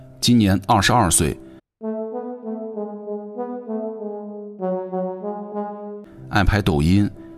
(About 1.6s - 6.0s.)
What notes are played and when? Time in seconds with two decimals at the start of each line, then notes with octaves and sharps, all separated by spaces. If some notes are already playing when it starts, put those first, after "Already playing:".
1.83 A3
2.13 B3
2.44 A3
2.75 G#3
3.06 G#3
3.37 B3
3.68 A3
3.99 G#3
4.60 F#3
4.91 F#3
5.22 G#3
5.53 G#3